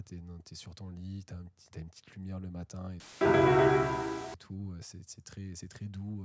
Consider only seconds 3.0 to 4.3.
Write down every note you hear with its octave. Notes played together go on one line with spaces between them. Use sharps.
C#2 B2 F#3 E4 G4
E4
F#4
E4 G4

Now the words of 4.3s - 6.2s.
tout. euh, C'est, c'est très, c'est très doux.